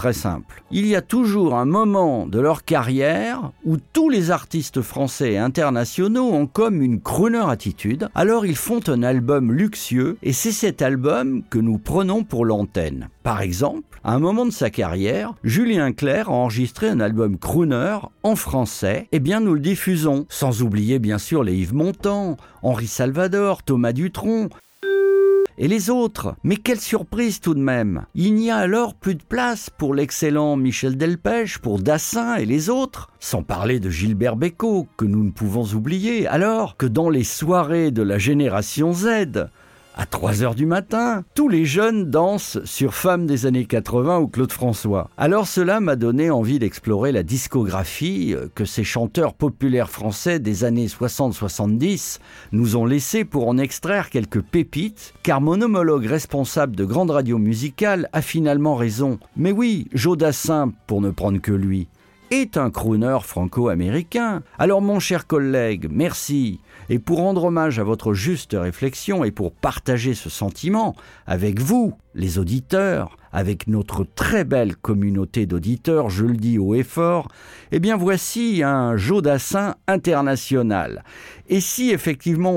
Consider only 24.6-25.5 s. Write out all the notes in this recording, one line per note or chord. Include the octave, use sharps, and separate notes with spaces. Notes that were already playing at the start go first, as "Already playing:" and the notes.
G4